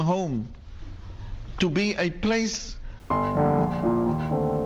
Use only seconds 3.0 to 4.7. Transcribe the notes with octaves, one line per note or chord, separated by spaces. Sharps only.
G1 C6
F2 D3 G3 A#3
A#1
A#2 F3 A#3
D#2
D3 A3 C4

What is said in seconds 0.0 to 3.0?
home to be a place